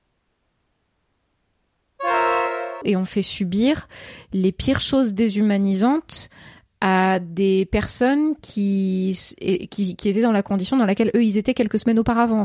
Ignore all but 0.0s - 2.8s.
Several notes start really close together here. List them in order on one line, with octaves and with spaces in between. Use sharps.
C#5 F4 C5 A#4 E5